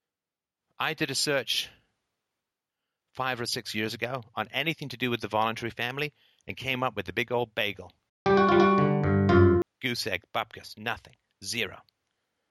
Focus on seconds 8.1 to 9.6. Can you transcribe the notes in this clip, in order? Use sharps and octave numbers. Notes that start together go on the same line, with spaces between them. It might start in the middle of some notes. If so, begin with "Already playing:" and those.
G3 G4
F#4
G3 F4
F#4
D3
G2
F#2 F4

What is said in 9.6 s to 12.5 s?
goose egg, bupkis, nothing, zero.